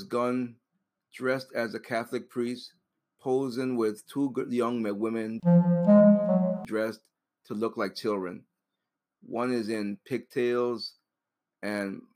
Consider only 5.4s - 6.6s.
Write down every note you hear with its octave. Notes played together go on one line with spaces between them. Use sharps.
F3
G#3
F#3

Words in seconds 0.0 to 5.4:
Gunn dressed as a Catholic priest, posing with two young women